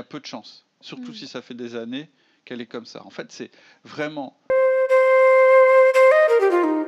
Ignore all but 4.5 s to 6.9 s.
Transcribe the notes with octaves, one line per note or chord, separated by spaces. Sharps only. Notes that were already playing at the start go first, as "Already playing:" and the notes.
Already playing: C5
C5
C5
D#5
A#4
G4
F4
D#4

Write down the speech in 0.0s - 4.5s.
peu de chance. Surtout Mm. si ça fait des années qu'elle est comme ça. En fait, c'est vraiment